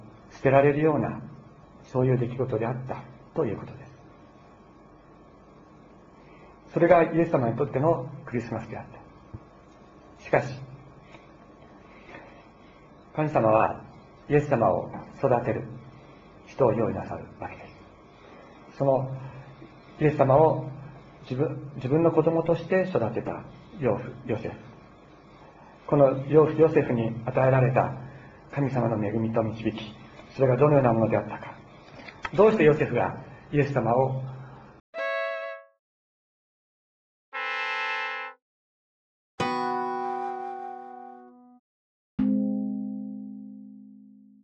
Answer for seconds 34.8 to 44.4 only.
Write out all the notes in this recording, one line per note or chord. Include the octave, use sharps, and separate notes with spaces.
C#5 E5
C4 A4 B4 G#5 A5
B3 F#4 G5
G#3 C4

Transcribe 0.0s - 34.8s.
捨てられるようなそういう出来事であったということです。それがイエス様にとってのクリスマスであった。しかし神様はイエス様を育てる人を用意なさるわけです。そのイエス様を自分自分の子供として育てたヨヨセフ。このヨヨセフに与えられた神様の恵みと導きそれがどのようなものであったか。どうしてヨセフがイエス様を